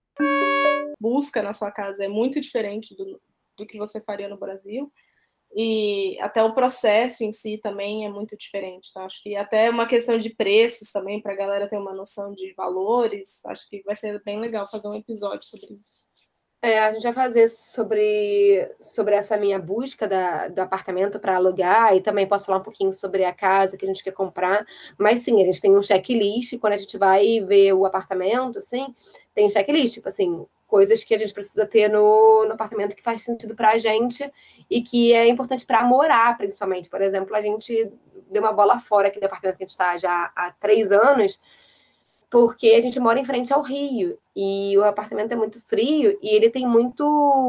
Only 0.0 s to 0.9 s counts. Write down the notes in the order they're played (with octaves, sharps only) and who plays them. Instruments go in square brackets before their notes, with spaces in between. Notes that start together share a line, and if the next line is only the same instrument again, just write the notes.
[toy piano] D4 [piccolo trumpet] C#5
[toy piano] G4
D5